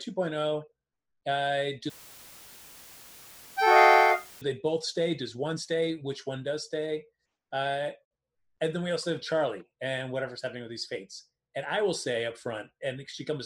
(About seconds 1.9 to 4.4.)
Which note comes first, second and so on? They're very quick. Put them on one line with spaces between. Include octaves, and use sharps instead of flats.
G5 A4 F#4 D#5 F5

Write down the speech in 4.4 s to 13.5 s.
they both stay? Does one stay? Which one does stay? Uh, and then we also have Charlie and whatever's happening with these fates. And I will say up front, and she comes